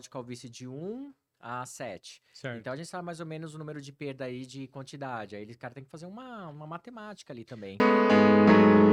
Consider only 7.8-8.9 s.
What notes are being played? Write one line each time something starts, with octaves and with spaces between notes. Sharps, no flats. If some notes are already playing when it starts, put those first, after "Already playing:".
Already playing: G#3 A3 B3 C#4
G#2 G#3 B3
F#3 A3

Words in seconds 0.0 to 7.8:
de calvície de 1 a 7. Certo. Então a gente sabe mais ou menos o número de perda aí de quantidade. Aí o cara tem que fazer uma, uma matemática ali também.